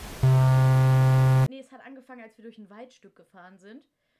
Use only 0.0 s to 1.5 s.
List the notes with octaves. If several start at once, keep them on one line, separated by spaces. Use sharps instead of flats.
C3